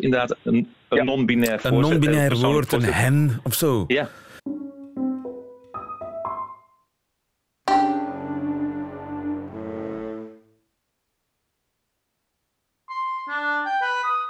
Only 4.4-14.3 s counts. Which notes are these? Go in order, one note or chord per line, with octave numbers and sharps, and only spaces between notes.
C#4
C4
B4
D#6
E5
C6
F#1 C#3 D4 G4
A2
C6
D4
G5
B4
D#6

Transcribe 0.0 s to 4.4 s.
inderdaad, een, een non-binair Een non-binair woord, een hen of zo. Ja.